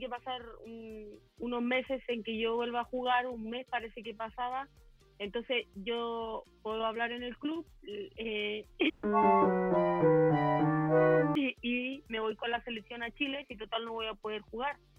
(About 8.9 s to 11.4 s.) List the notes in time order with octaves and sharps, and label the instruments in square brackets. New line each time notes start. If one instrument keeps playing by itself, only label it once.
[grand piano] G#3
[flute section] F5 A5 C#6
[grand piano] G3
[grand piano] F#3 [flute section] B4
[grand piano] F3 [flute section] D#5 G5 B5
[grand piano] D#3 [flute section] B4
[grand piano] D3 [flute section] D#5 G5 B5
[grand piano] D#3 [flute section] D4
[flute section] F#4 B4 D#5
D4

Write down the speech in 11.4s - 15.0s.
y me voy con la selección a Chile, si total no voy a poder jugar.